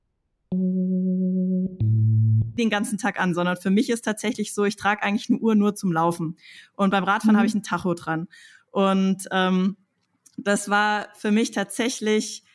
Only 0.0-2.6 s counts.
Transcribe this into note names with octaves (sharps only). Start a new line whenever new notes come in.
F#3
A2